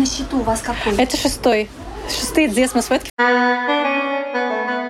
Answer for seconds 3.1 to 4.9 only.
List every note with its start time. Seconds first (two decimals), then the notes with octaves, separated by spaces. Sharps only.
3.19 B3
3.68 D4
3.84 C#4
4.34 B3
4.50 A3
4.67 B3